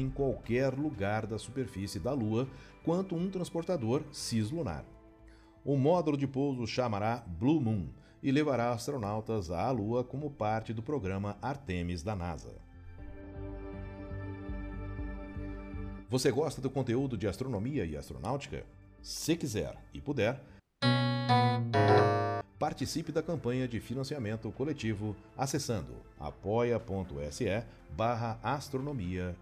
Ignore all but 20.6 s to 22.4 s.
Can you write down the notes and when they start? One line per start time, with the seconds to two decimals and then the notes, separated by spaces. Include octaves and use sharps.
20.82 B2 C#4
21.29 A#2 B3
21.74 G#2 C#3
21.88 B2
21.98 A#2